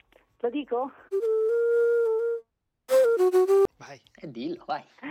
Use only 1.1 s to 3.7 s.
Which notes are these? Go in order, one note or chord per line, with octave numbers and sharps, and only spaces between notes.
G4
A#4
A4
A#4
A4
A#4
C5
A#4
F#4
F#4
G4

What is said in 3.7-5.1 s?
Vai. E dillo, vai.